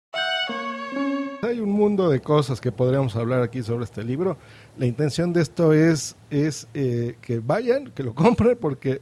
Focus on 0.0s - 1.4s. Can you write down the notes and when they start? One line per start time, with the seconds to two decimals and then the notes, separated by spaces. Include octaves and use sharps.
0.14 E5 F#5 G6
0.49 A#3 C#5
0.92 C4 C#4